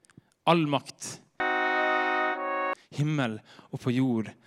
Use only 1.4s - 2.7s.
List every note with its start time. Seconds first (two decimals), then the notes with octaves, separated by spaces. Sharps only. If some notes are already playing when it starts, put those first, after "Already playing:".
Already playing: C4 D#4 F#4
1.63 D#5
2.33 C4 D#4 F#4 C#5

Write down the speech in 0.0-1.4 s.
All makt,